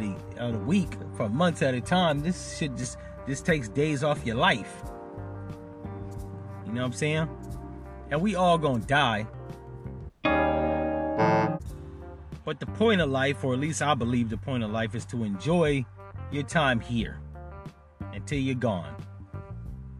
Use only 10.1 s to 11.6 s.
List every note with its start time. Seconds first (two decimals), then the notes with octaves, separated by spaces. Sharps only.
10.25 D#2 G3 A#3 C#4 D#4 G#4
11.18 A2 D#3 F3